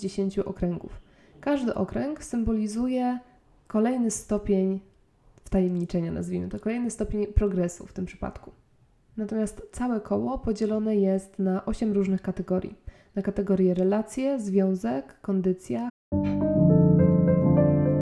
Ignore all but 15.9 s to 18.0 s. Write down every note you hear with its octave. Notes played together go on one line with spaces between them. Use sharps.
G1 D4
D#4
F2 D3 F3
A4
G1 C5
C5
F2 D3 F3
D5
C5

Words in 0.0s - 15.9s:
10 okręgów. Każdy okręg symbolizuje kolejny stopień wtajemniczenia, nazwijmy to, kolejny stopień progresu w tym przypadku. Natomiast całe koło podzielone jest na 8 różnych kategorii. Na kategorie relacje, związek, kondycja,